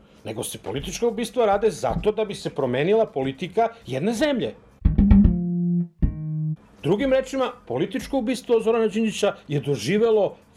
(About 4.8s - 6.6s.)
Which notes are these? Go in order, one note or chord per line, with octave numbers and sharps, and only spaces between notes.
D#3
G3
G3
F3
D#3